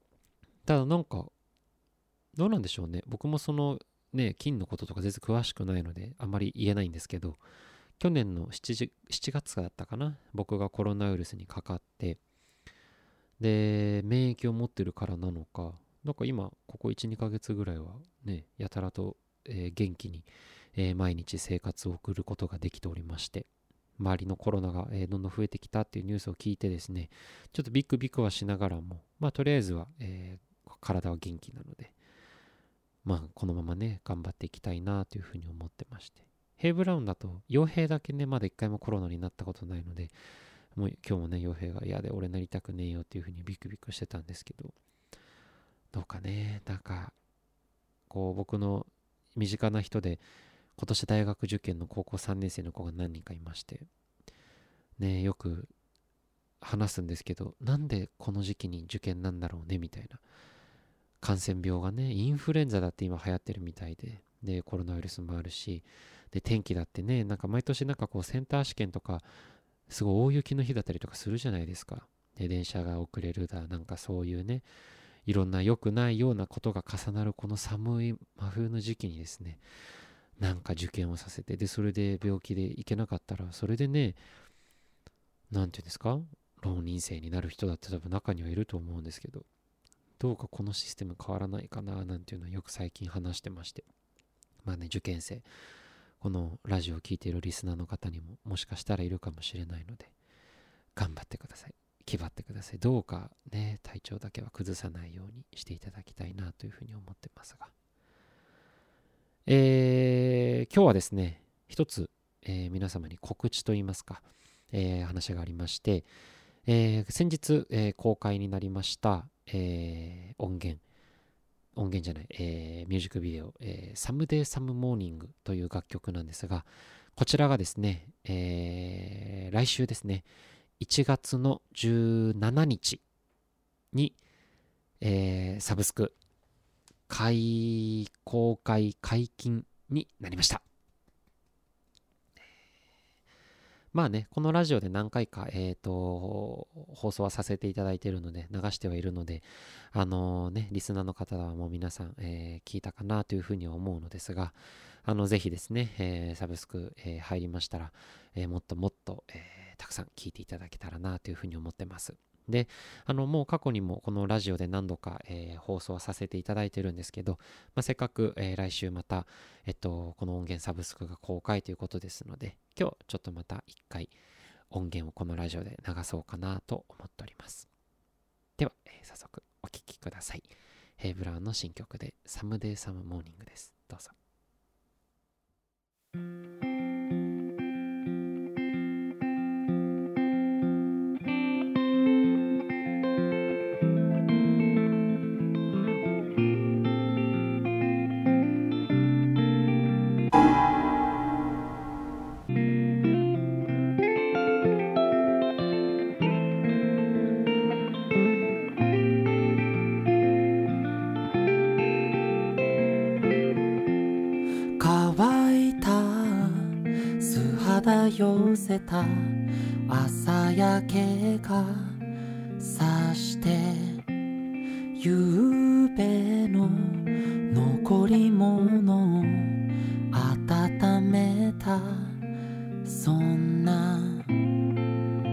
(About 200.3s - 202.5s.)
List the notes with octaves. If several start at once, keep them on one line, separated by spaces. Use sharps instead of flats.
B1 D3 D#3 G5 G#5 B5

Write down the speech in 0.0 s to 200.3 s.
ただなんか、どうなんでしょうね。僕もそのね、金のこととか全然詳しくないので、あんまり言えないんですけど、去年の 7, 7月だったかな、僕がコロナウイルスにかかって、で、免疫を持ってるからなのか、なんか今、ここ1、2ヶ月ぐらいはね、やたらと、えー、元気に、えー、毎日生活を送ることができておりまして、周りのコロナが、えー、どんどん増えてきたっていうニュースを聞いてですね、ちょっとビクビクはしながらも、まあとりあえずは、え体は元気なので、まあこのままね、頑張っていきたいなというふうに思ってまして。ヘイブラウンだと、傭兵だけね、まだ一回もコロナになったことないので、もう今日もね、傭兵が嫌で俺なりたくねえよっていうふうにビクビクしてたんですけど、どうかね、なんか、こう僕の身近な人で、今年大学受験の高校3年生の子が何人かいまして、ね、よく話すんですけど、なんでこの時期に受験なんだろうね、みたいな。感染病がね、インフルエンザだって今流行ってるみたいで、で、コロナウイルスもあるし、で、天気だってね、なんか毎年なんかこうセンター試験とか、すごい大雪の日だったりとかするじゃないですか。で、電車が遅れるだ、なんかそういうね、いろんな良くないようなことが重なるこの寒い真冬の時期にですね、なんか受験をさせて、で、それで病気で行けなかったら、それでね、なんていうんですか浪人生になる人だって多分中にはいると思うんですけど、どうかこのシステム変わらないかななんていうのはよく最近話してまして。まあね、受験生、このラジオを聴いているリスナーの方にももしかしたらいるかもしれないので、頑張ってください。気張ってください。どうかね、体調だけは崩さないようにしていただきたいなというふうに思ってますが。えー、今日はですね、一つ、えー、皆様に告知といいますか、えー、話がありまして、えー、先日、えー、公開になりました、えー、音源、音源じゃない、えー、ミュージックビデオ、えー、 Someday Some Morning という楽曲なんですが、こちらがですね、えー、来週ですね、1月の17日 に、えー、サブスク、開、公開解禁になりました。まあね、このラジオで何回か、えっ、ー、と、放送はさせていただいているので、流してはいるので、あのー、ね、リスナーの方はもう皆さん、えー、聞いたかなというふうには思うのですが、あの、ぜひですね、えサブスク、え入りましたら、えもっともっと、えたくさん聞いていただけたらなというふうに思ってます。で、あの、もう過去にもこのラジオで何度か、えー、放送させていただいてるんですけど、まあ、せっかく、えー、来週また、えっと、この音源サブスクが公開ということですので、今日ちょっとまた一回音源をこのラジオで流そうかなと思っております。では、えー、早速お聴きください。ヘイブラウンの新曲でサムデイサムモーニングです。どうぞ。